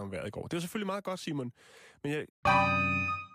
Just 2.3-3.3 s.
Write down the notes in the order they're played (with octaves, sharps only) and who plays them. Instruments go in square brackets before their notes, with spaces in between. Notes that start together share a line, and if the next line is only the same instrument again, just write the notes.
[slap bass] F#2 C3 D#3 [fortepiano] D5 G5 B5 [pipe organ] D#6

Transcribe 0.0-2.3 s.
om vejret i går. Det var selvfølgelig meget godt, Simon. Men jeg,